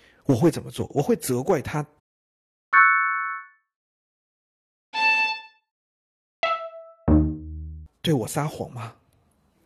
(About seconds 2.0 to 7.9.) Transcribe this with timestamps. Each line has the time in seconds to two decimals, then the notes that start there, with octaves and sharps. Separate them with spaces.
2.73 C#6 E6 F#6 G6 A6 C#7
4.94 A5
6.43 E5
7.08 D#2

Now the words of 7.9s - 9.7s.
对我撒谎吗？